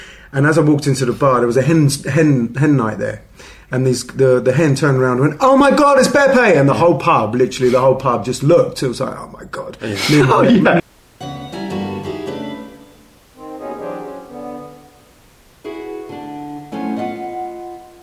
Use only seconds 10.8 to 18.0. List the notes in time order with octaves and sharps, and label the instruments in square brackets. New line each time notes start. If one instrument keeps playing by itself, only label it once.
[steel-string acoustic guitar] D2 G2 C#3 B3 F#5
G3 E4 G#5 A#5
G2 D3 G3 A#3 B3 F#4
D#4 E4 G4 G#4
C#3 A3 D4 B4
[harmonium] D#3 C4
D#2 B2 B3 C#4 D#4 G#4
E3 F#3 C4 D4 G4 G#4
C#4
D3 B3
[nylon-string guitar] E4 F#4 G#4 B4
D3 D4
F3 F#3 A3 B3 C#4 E4
B3 F4 D#5 F#5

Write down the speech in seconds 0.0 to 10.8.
And as I walked into the bar, there was a hen hen hen night there, And these the the hen turned around and went, "Oh my god, it's Beppe!" And the whole pub, literally the whole pub, just looked. It was like, "Oh my god!" Me, and my, Oh, yeah.